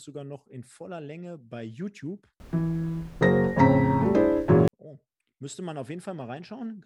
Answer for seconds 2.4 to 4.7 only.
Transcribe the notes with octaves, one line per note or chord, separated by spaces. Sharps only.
E3
F#1 F#3 A#3 G#4 C5 A#6
F2 A2 C#3 C4 A#5 B6
G3 A3
D4 E4 G#4 C5
F#2 A#2 E3 F#3 G#3